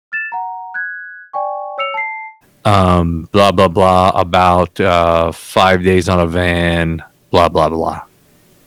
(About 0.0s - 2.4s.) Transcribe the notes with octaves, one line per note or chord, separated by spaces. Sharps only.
F6 A6 E7
F#5 A#5
F#6 G#6
D5 G5 G#5 C#6
C#5 E6 C#7 F7
A5 C7